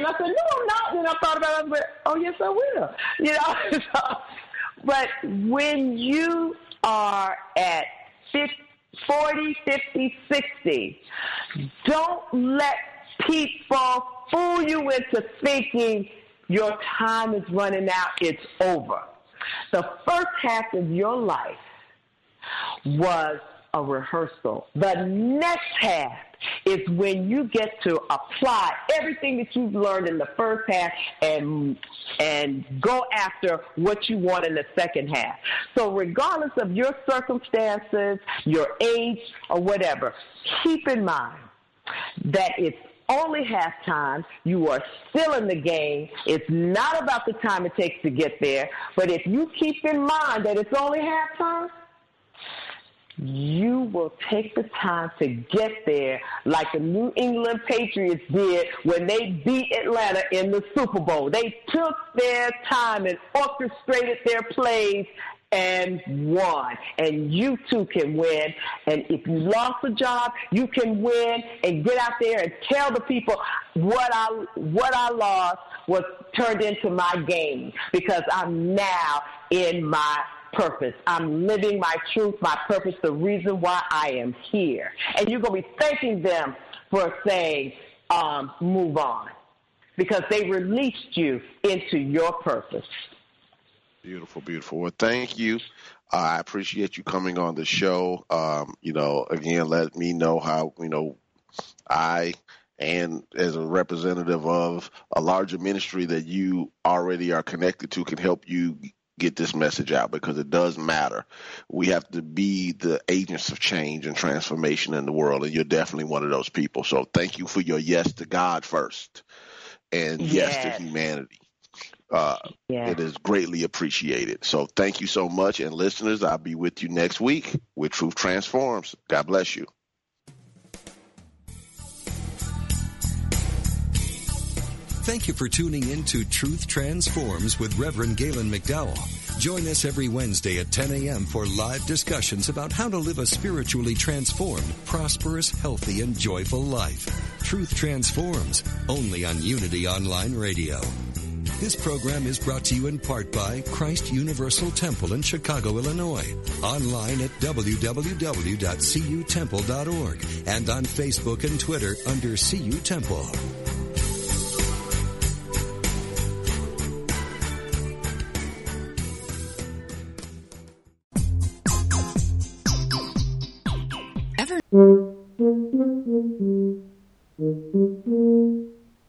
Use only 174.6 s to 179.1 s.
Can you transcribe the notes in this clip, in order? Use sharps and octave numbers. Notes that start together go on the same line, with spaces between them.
G3
A#3
C4
A#3
G3
D#3
G3
A#3